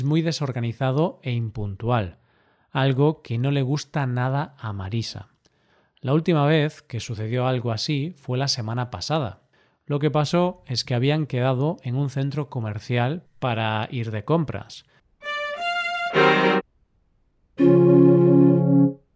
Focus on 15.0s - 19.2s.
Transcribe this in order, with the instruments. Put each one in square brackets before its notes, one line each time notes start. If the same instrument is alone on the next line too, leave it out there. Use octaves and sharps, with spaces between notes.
[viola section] D5
F5
D#3 F#3 G3 C4 A#4 C5
[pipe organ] C#3 F3 [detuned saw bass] C#4 [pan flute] F4